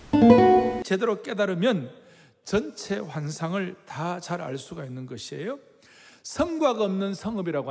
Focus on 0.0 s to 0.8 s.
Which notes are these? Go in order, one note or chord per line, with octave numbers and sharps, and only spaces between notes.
D4
A#3
B4
F#4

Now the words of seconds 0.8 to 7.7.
제대로 깨달으면 전체 환상을 다잘알 수가 있는 것이에요. 성곽 없는 성읍이라고